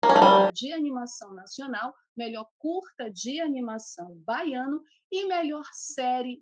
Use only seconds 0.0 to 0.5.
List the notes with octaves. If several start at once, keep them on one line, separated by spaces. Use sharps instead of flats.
A#3
C#4
A3
G3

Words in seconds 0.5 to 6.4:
de animação nacional, melhor curta de animação baiano e melhor série